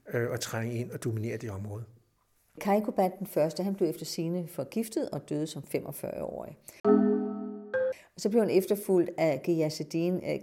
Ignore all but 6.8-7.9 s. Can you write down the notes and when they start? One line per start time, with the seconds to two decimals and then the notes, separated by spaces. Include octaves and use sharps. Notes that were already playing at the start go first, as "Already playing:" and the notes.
6.85 G#3 B3 D4 G#4
7.74 C5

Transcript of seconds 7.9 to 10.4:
Og så blev han efterfulgt af Giyasuddin øh,